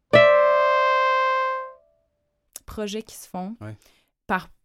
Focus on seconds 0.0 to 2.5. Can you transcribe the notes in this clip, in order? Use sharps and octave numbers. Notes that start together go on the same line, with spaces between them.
C5 D5 E5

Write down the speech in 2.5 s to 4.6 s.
projets qui se font par